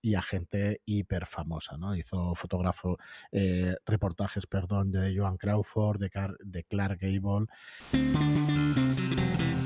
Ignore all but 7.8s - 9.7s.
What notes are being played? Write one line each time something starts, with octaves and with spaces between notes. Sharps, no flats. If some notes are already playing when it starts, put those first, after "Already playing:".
D2 C4
D3
D4
D3
D4
D2
C3 C4
C3 F#3
E3
E1 F#3
D3
C3 E3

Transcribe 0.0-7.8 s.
y a gente hiper famosa, ¿no? Hizo fotógrafo, eh, reportajes, perdón, de Joan Crawford, de, de, Clark Gable,